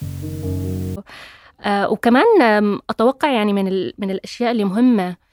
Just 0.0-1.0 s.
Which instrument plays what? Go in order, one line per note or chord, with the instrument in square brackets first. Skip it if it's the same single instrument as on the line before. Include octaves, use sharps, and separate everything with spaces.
[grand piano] F#1
D#3
F#2
F#3